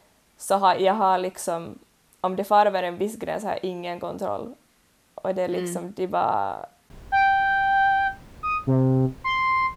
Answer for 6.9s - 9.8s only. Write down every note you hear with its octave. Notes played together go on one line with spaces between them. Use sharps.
G5
D#6
C3
C6